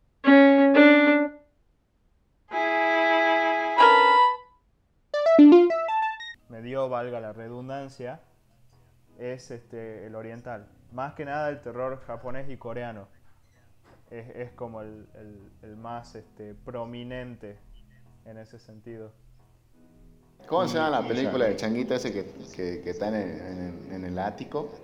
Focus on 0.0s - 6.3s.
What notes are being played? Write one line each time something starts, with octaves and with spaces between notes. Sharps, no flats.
C#4
D4
E4 G#4 G#5
D3 C#4 A#4 B4 A5 B5
D5
E5
D4
F4
E5
A5
A5
A#6